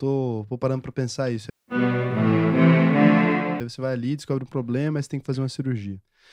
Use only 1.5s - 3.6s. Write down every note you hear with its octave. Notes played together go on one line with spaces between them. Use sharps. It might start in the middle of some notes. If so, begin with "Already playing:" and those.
B2 G3 B3
A2 E3 A3
C3 E3 A3
D3 F3 A3